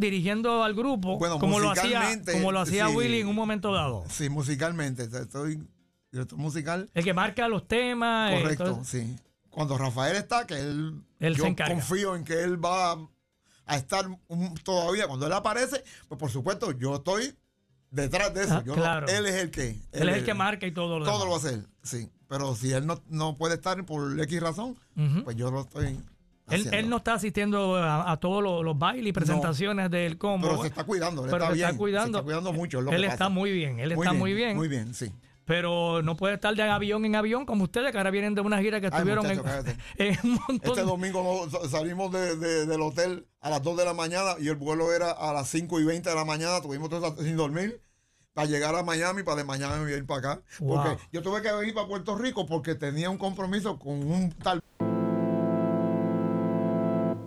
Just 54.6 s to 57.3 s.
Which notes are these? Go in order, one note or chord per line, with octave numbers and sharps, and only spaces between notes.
A2 E3 F3 A3 C4 E4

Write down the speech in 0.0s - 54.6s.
Dirigiendo al grupo. Bueno, como lo hacía, como lo hacía. Willy en un momento dado. Sí, musicalmente. Estoy director musical. El que marca los temas. eh, Correcto, sí. Cuando Rafael está, que él, Él yo se confío en que él va a estar un- todavía. Cuando él aparece, pues por supuesto, yo estoy detrás de eso. Ah, Yo no- claro. él es el que. Él es el que marca y todo lo Todo demás. lo va a hacer, sí. Pero si él no, no puede estar por X razón, pues yo lo estoy. Él, él no está asistiendo a, a todos los, los bailes y presentaciones del combo. Pero se está cuidando, él Pero está se bien. está cuidando. Se está cuidando mucho. es lo Él que está pasa. muy bien, él está muy bien. Muy bien, sí. Pero no puede estar de avión en avión como ustedes, que ahora vienen de una gira que Ay, estuvieron en, muchacho, en un montón. Este domingo salimos de- de- del hotel a las 2 de la mañana y el vuelo era a las 5 y 20 de la mañana. Tuvimos todo sin dormir para llegar a Miami, para de Miami ir para acá. Wow. Porque yo tuve que venir para Puerto Rico porque tenía un compromiso con un tal